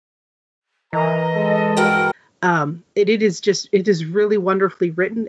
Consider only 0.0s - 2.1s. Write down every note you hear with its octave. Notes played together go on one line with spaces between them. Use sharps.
E3 A#4 D#5 A#5
G#3 A4
G2 F#4 A#4 G5